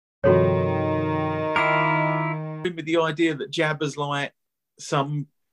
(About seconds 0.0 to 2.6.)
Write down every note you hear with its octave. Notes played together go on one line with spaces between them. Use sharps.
G2 C3 D#3 F3 F#4 A4 C#5
E4 F4 A#4 D#5 D6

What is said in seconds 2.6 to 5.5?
in with the idea that Jabba's like some